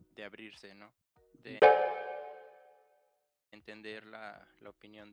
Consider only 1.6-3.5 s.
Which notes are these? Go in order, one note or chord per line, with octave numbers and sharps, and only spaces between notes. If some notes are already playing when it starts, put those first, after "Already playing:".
A4 C5 D5 F#5 G#5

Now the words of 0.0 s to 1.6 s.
de abrirse, ¿no? De